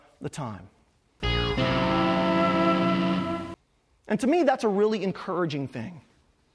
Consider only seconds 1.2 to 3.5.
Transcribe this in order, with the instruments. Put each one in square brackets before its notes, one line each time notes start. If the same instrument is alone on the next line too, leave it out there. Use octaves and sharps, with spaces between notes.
[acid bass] A#1 [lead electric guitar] G#4
[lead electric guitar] F#2 C4 [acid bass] C3 [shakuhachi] E4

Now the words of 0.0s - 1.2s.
the time.